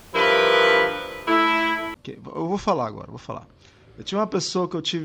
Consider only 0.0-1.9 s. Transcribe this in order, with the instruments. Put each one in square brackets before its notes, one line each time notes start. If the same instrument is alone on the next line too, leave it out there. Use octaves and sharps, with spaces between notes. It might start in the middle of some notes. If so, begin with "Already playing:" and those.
[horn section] G2 F3 E4 A#4 B4
A3 E4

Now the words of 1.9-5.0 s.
Que, eu vou falar agora, vou falar. Eu tinha uma pessoa que eu tive.